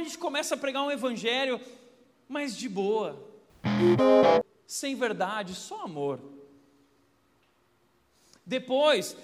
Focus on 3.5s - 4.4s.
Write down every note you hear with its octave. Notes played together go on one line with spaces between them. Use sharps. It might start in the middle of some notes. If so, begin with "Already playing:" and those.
B2 G#3
F4
G#3 C4 C5
G2 D3 E3 A3 G#5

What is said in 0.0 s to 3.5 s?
gente começa a pregar um evangelho, mas de boa,